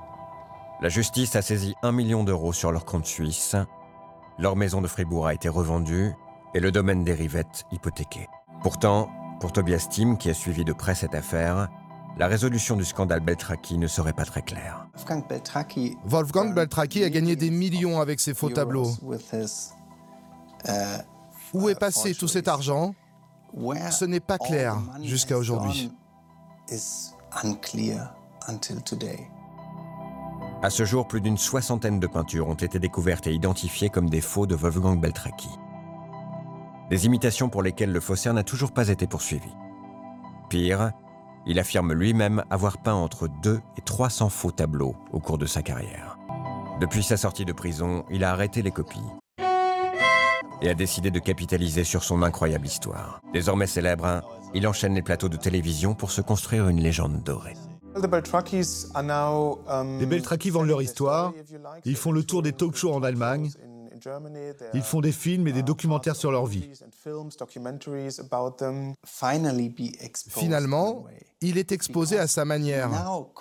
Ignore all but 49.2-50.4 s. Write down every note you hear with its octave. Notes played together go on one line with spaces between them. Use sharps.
F#4
C5 E5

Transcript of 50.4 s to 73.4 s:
et a décidé de capitaliser sur son incroyable histoire. Désormais célèbre, il enchaîne les plateaux de télévision pour se construire une légende dorée. Les Beltraki vendent leur histoire, ils font le tour des talk shows en Allemagne, ils font des films et des documentaires sur leur vie. Finalement, il est exposé à sa manière.